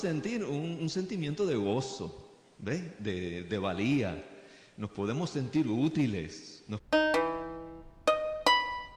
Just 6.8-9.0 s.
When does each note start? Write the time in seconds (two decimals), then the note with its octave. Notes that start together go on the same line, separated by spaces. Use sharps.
6.93 D#4
7.14 E3
8.07 D#5
8.46 B5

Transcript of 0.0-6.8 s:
sentir un, sentimiento de gozo, De, de valía, nos podemos sentir útiles, nos